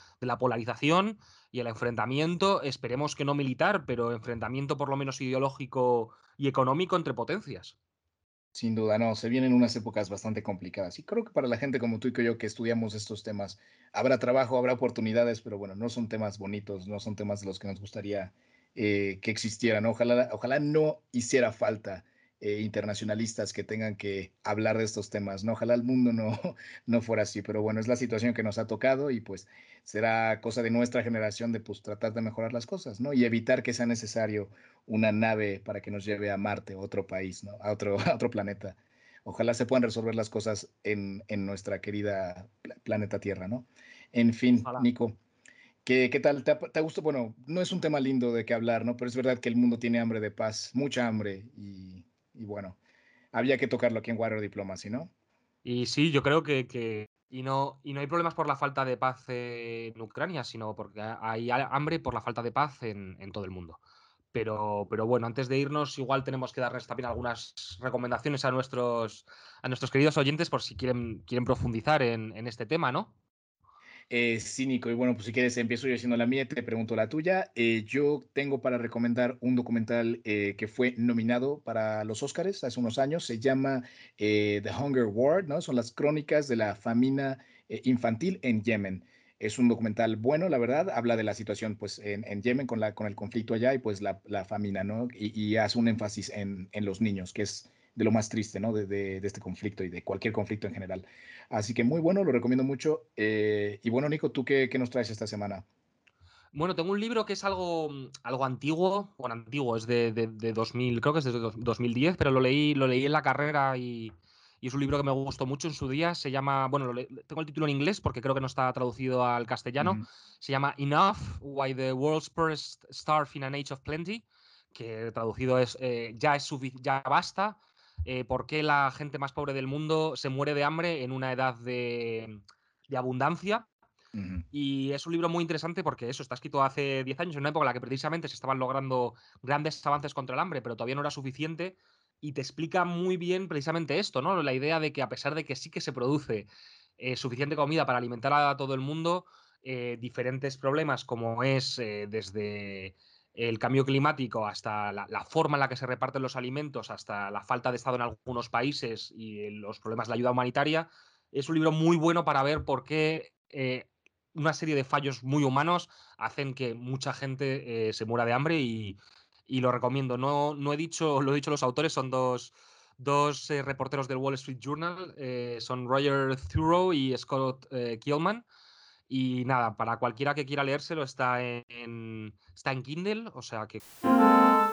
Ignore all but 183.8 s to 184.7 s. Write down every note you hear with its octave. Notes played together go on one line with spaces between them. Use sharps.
A#3 C4 F4
G#3 A4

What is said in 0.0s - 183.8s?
de la polarización y el enfrentamiento, esperemos que no militar, pero enfrentamiento por lo menos ideológico y económico entre potencias. Sin duda, no, se vienen unas épocas bastante complicadas. Y creo que para la gente como tú y yo que estudiamos estos temas, habrá trabajo, habrá oportunidades, pero bueno, no son temas bonitos, no son temas de los que nos gustaría eh, que existieran. Ojalá, ojalá no hiciera falta eh, internacionalistas que tengan que hablar de estos temas, ¿no? Ojalá el mundo no, no fuera así, pero bueno, es la situación que nos ha tocado y pues será cosa de nuestra generación de pues tratar de mejorar las cosas, ¿no? Y evitar que sea necesario una nave para que nos lleve a Marte, otro país, ¿no? A otro, a otro planeta. Ojalá se puedan resolver las cosas en, en nuestra querida planeta Tierra, ¿no? En fin, Nico. ¿Qué, ¿Qué, tal? ¿Te, ¿Te gustó? Bueno, no es un tema lindo de qué hablar, ¿no? Pero es verdad que el mundo tiene hambre de paz, mucha hambre, y, y bueno, había que tocarlo aquí en Warrior Diplomacy, ¿no? Y sí, yo creo que, que, y, no, y no hay problemas por la falta de paz en Ucrania, sino porque hay hambre por la falta de paz en, en todo el mundo. Pero, pero, bueno, antes de irnos, igual tenemos que darles también algunas recomendaciones a nuestros, a nuestros queridos oyentes por si quieren, quieren profundizar en, en este tema, ¿no? Eh, cínico. Y bueno, pues si quieres, empiezo yo haciendo la mía, te pregunto la tuya. Eh, yo tengo para recomendar un documental eh, que fue nominado para los Oscars hace unos años. Se llama eh, The Hunger War, ¿no? Son las crónicas de la famina infantil en Yemen. Es un documental bueno, la verdad. Habla de la situación pues, en, en Yemen con, la, con el conflicto allá y pues la, la famina, ¿no? Y, y, hace un énfasis en, en los niños, que es de lo más triste, ¿no? De, de, de, este conflicto y de cualquier conflicto en general. Así que muy bueno, lo recomiendo mucho. Eh, y bueno, Nico, ¿tú qué, qué, nos traes esta semana? Bueno, tengo un libro que es algo, algo antiguo, bueno, antiguo, es de, de, de 2000, creo que es de 2010, pero lo leí, lo leí en la carrera y, y, es un libro que me gustó mucho en su día. Se llama, bueno, tengo el título en inglés porque creo que no está traducido al castellano. Mm. Se llama Enough, Why the World's Poorest Starve in an Age of Plenty, que traducido es eh, ya, es ya basta, eh, por qué la gente más pobre del mundo se muere de hambre en una edad de, de abundancia. Uh -huh. Y es un libro muy interesante porque eso está escrito hace 10 años, en una época en la que precisamente se estaban logrando grandes avances contra el hambre, pero todavía no era suficiente. Y te explica muy bien precisamente esto, ¿no? La idea de que a pesar de que sí que se produce eh, suficiente comida para alimentar a todo el mundo, eh, diferentes problemas como es eh, desde el cambio climático, hasta la, forma en la que se reparten los alimentos, hasta la falta de Estado en algunos países y los problemas de la ayuda humanitaria, es un libro muy bueno para ver por qué eh, una serie de fallos muy humanos hacen que mucha gente eh, se muera de hambre y, lo recomiendo. No, no he dicho, lo he dicho los autores, son dos, dos eh, reporteros del Wall Street Journal, son Roger Thurow y Scott Kielman. Y nada, para cualquiera que quiera leérselo está en, está en Kindle, o sea que